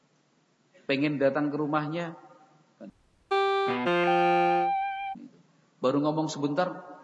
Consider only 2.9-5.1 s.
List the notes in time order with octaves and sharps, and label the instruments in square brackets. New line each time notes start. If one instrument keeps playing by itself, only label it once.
[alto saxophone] G4
[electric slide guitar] B2 B3
[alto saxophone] F3 [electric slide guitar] C5
[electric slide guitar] G5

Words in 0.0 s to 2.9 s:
Pengen datang ke rumahnya, kan